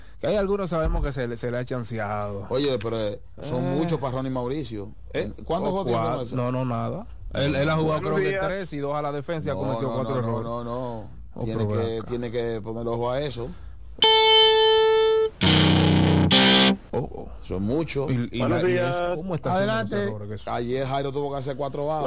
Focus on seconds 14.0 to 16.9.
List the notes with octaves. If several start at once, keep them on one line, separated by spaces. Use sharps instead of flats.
A4
F#2 D#3
G3 C4